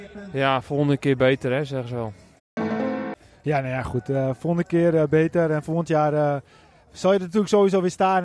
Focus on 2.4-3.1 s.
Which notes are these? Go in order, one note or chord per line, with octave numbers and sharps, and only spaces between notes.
G#2 E3 A3
A3
C4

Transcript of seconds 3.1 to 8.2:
Ja, nou ja, goed. volgende keer beter. En volgend jaar zal je er natuurlijk sowieso weer staan.